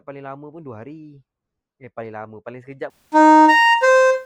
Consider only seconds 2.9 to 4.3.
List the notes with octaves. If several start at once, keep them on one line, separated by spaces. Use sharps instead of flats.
D#4
A#5
C5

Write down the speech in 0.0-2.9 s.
paling lama pun dua hari. Eh paling lama, paling sekejap